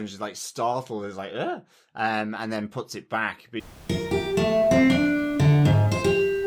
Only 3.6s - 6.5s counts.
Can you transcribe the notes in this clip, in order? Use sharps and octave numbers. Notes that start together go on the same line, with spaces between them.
A#4
G4
A3
C4
D4
D3
G#2
C5
G4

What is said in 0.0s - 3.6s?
and she's like startled, is like, Ugh, um, and then puts it back, but